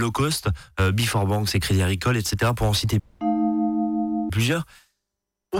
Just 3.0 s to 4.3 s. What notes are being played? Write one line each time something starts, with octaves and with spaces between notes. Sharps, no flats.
A3 D#4 F5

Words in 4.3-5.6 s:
plusieurs. Au